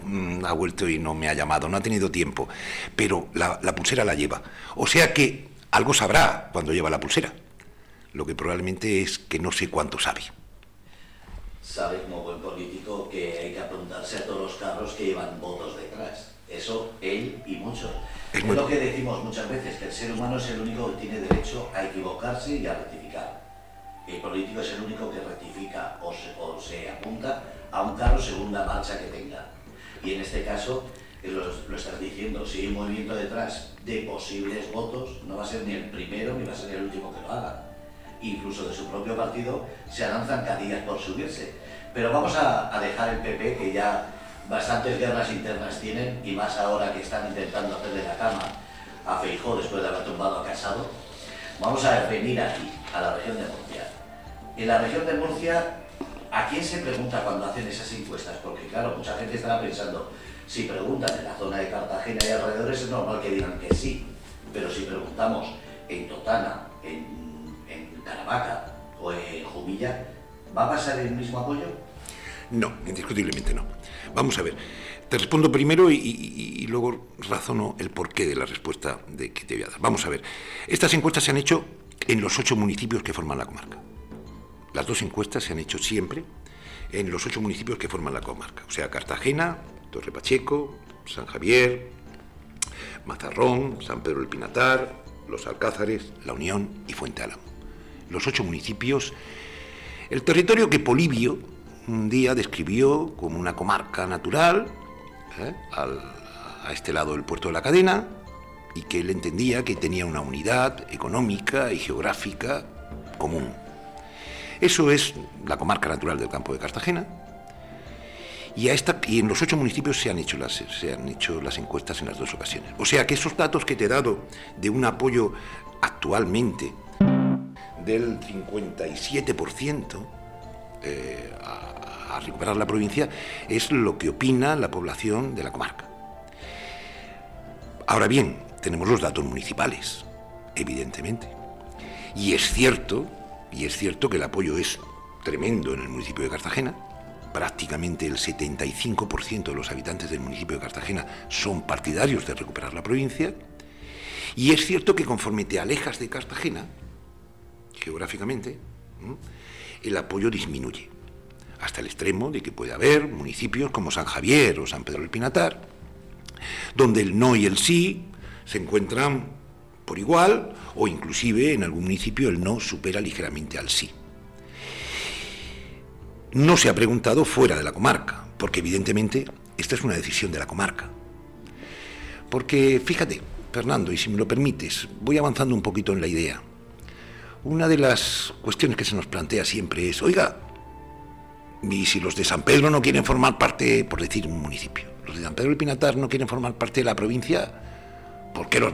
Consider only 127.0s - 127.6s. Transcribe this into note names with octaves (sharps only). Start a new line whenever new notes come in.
C#3 G3 C4